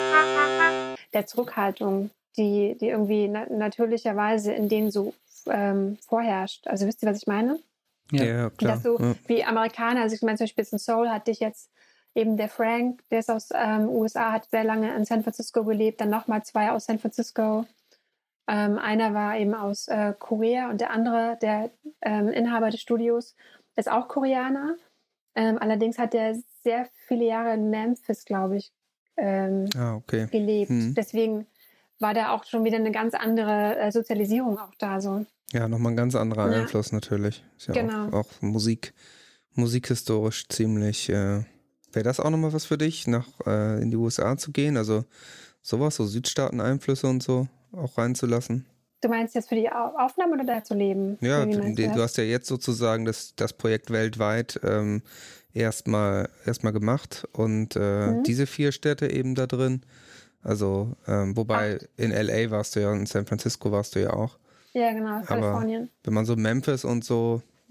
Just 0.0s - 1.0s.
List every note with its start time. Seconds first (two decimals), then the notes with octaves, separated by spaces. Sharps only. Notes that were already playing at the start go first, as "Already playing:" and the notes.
Already playing: C3
0.13 D#4
0.36 D4
0.59 E4